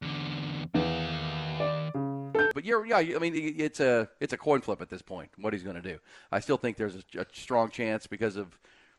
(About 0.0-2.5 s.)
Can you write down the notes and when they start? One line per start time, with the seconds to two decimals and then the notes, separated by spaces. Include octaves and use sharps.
0.02 E2 D3
0.74 E2 D#3 F5
1.60 D5
1.94 C#3
2.35 A4 G6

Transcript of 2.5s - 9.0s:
But you're, yeah, I mean, it's a it's a coin flip at this point. What he's going to do, I still think there's a, a strong chance because of